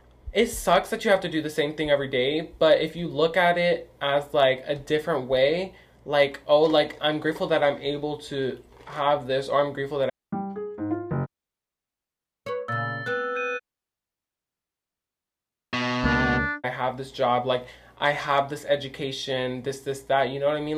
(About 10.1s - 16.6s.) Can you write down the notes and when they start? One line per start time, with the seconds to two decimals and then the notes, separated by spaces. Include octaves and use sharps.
10.32 G3
10.56 G#4
10.78 G#2
10.91 F4
11.11 F#1
12.46 B4 C#5
12.68 A#2 C#3 E6 A6
13.06 B3 C4 F#6
13.36 G6 D#7
15.73 B2
16.04 C#2 A#3 D4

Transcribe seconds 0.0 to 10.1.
it sucks that you have to do the same thing every day, but if you look at it as like a different way, like, oh, like, I'm grateful that I'm able to have this, or I'm grateful that